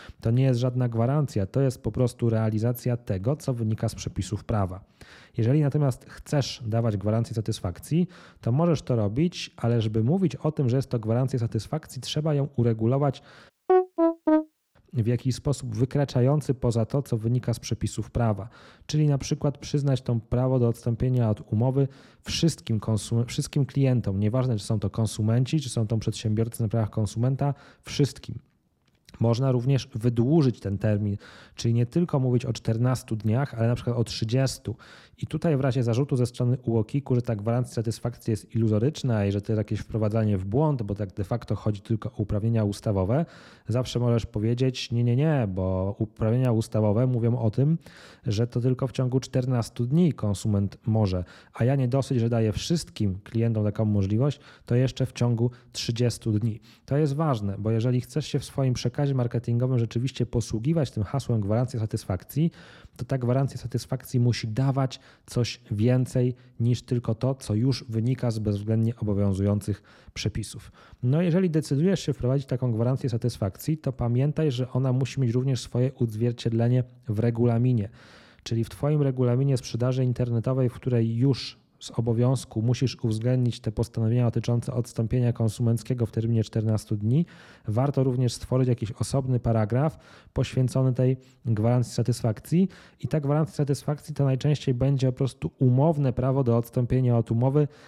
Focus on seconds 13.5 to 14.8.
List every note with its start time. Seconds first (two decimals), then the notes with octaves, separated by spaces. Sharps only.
13.70 F#4
13.99 E4
14.27 D#4